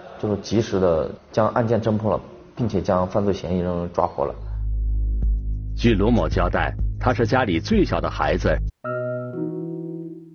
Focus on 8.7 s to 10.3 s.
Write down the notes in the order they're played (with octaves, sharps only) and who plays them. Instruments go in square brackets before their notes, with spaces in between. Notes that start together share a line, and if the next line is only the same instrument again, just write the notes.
[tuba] B2 [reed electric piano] D#5 E6 F6
[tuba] E3 [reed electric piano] D#4 F#4